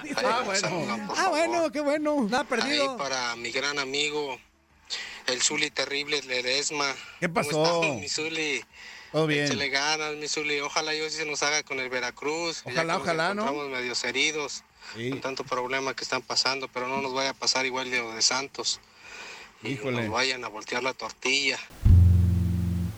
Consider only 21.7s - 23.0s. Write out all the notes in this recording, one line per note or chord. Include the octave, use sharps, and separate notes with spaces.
F2 A2